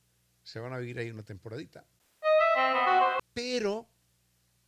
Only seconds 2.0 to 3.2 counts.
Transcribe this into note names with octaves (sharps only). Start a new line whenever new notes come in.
D#5
E5
C4
B3
F#4
C5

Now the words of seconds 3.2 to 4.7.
Pero